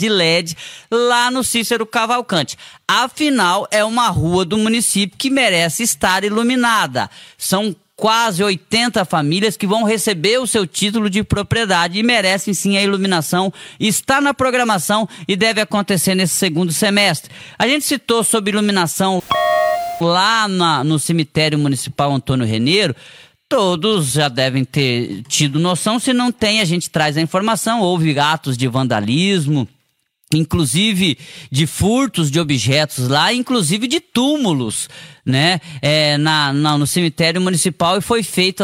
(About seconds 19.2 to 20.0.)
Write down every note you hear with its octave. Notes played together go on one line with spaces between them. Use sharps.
D#5 F5 C#6